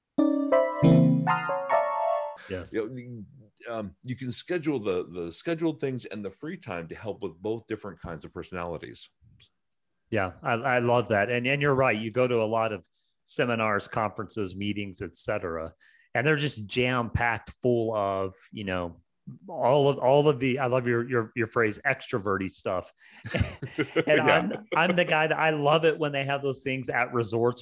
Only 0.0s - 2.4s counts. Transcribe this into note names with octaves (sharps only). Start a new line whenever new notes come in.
C#4 D#4 D5
C5 D5 E5 B5
C#3 E3 A#3 C4
F#5 A5 A#5 C6 D#6 F6
C#5
D5 E5 F5 A5 A#5 C#6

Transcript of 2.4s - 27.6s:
Yes. You, know, um, you can schedule the the scheduled things and the free time to help with both different kinds of personalities. Yeah, I, I love that. And and you're right. You go to a lot of seminars, conferences, meetings, etc., and they're just jam packed full of you know all of all of the I love your your your phrase extroverty stuff. and yeah. I'm I'm the guy that I love it when they have those things at resorts